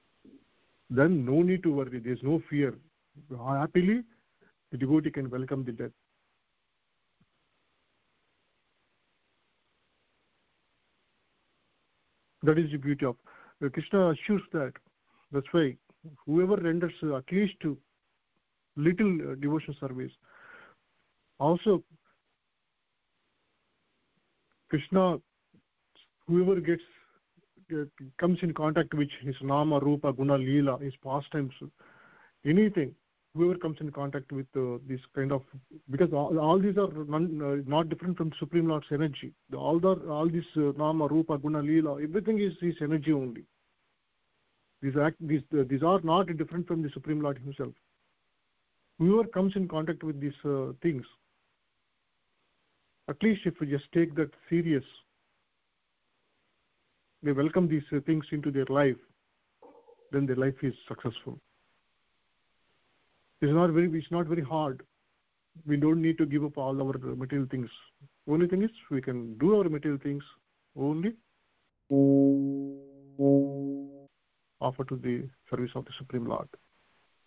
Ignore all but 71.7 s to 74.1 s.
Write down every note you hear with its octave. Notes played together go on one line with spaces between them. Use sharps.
C#3
C#3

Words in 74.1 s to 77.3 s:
offer to the service of the supreme lord.